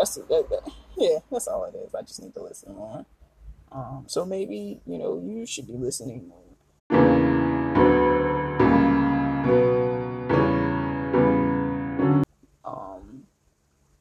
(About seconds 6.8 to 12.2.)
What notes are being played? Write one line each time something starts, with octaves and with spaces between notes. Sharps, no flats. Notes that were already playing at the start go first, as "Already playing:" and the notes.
E2 C#3 E3 A#3 D4
D2 D3 F#3 B3
C#2 C#3 G3 A#3
B2 F#3 B3
E2 C#3 G3 C#4
E2 C#3 G3 B3
D3 F#3 C#4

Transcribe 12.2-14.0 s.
Um,